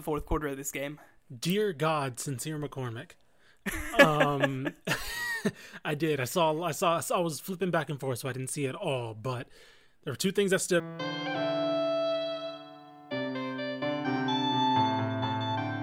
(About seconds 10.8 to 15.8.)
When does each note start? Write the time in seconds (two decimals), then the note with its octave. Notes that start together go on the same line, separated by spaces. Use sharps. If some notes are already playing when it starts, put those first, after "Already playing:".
Already playing: E3
10.99 D3 C5
11.27 G5
11.35 D3 E5
13.11 C3 D5
13.35 C5
13.58 D5
13.82 D3 D5
14.05 C3 G5
14.16 D3
14.28 A5
14.52 C3
14.76 A2
14.99 A2
15.22 A2 A5
15.41 A5
15.57 D3 G5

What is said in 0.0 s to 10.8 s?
the fourth quarter of this game? Dear God, Sincere McCormick. Um, I did. I saw. I saw. I saw. I was flipping back and forth, so I didn't see it all. But there were two things that stood